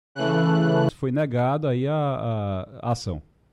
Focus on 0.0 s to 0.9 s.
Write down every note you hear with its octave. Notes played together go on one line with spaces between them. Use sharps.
C#3 E3 A3 F#6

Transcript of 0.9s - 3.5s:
foi negado aí a, a, a ação.